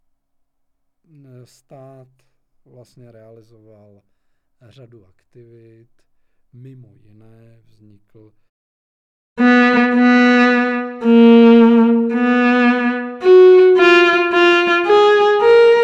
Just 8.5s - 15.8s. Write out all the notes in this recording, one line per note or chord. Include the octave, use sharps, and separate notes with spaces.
B3
B3
A#3
B3
F#4
F4
F4
G#4
A#4